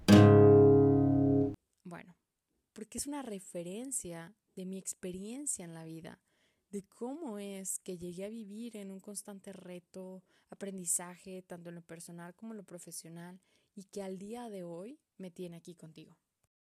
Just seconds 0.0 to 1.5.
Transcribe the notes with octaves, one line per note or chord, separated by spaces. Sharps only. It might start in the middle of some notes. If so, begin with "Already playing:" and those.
G#2 C#3